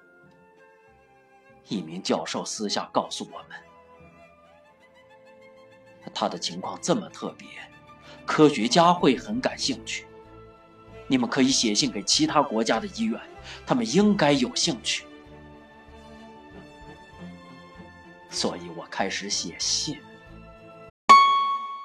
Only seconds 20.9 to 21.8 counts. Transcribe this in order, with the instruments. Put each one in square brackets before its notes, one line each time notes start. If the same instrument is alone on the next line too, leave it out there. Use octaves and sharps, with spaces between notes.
[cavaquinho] C#6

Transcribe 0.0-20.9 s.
一名教授私下告诉我们，他的情况这么特别。科学家会很感兴趣，你们可以写信给其他国家的医院，他们应该有兴趣。所以我开始写信。